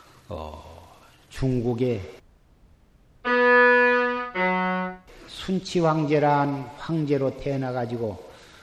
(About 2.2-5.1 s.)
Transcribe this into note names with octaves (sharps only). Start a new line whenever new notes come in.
B3
F#3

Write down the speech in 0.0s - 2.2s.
어, 중국의